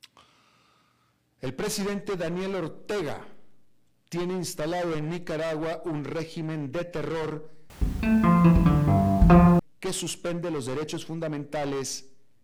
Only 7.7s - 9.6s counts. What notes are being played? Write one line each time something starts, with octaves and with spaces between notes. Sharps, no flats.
B3
A3
F3
E3
E3
D3
G2
E3
F3